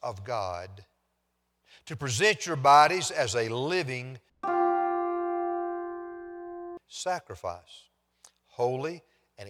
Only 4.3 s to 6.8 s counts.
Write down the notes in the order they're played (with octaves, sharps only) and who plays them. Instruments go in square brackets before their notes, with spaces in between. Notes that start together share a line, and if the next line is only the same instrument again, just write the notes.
[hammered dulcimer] F4 G4